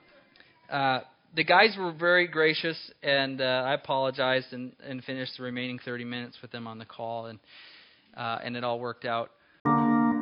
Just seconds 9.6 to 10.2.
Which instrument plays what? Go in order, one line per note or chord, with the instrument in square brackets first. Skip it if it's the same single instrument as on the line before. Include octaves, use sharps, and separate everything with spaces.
[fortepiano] D3 [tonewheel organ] A#3